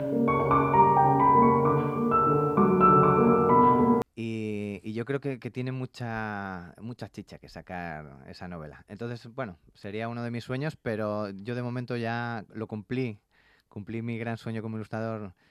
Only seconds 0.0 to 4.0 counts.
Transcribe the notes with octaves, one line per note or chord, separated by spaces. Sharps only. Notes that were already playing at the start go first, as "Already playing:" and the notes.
Already playing: C#3 D5
A#3
C#6
C#3 C#6
D6
G3 A#5
G5
C#3
B5
A#3
C#6
D3 D6
A#3
E6
D3
F#3 D6
E6
D3
D6
A#3
E6
B2 B5
B5
A#3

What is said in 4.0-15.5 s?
Y, y yo creo que, que tiene mucha, mucha chicha que sacar esa novela. Entonces, bueno, sería uno de mis sueños, pero yo de momento ya lo cumplí. Cumplí mi gran sueño como ilustrador